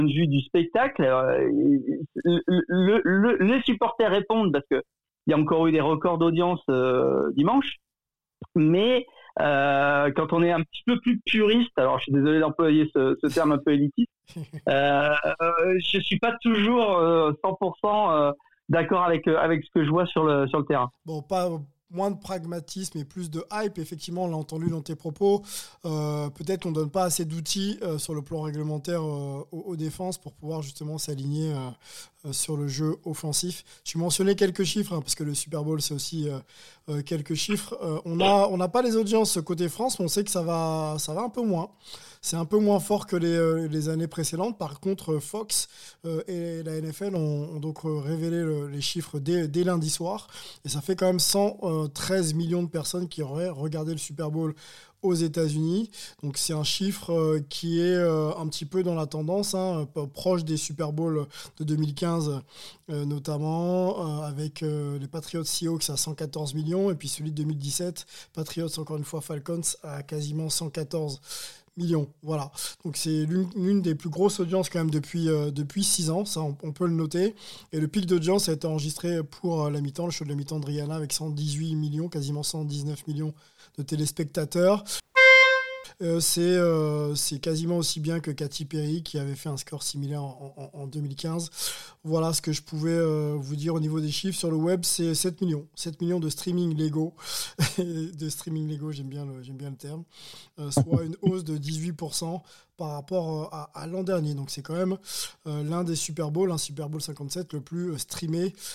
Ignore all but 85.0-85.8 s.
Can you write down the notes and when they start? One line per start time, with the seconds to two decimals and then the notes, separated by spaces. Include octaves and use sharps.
85.16 C5